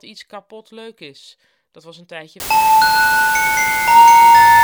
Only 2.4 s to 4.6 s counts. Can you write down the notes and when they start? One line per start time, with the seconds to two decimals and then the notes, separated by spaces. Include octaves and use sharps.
2.50 A5
2.82 F#6
3.35 C#7
3.57 C7
3.88 A#5
4.08 C#7
4.35 A6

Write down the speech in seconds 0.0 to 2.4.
iets kapot leuk is. Dat was een tijdje